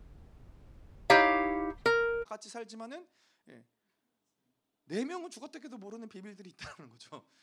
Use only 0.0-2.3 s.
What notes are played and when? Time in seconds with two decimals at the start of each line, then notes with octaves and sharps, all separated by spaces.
1.10 D#4 E4 G4 C#5 F5
1.86 A#4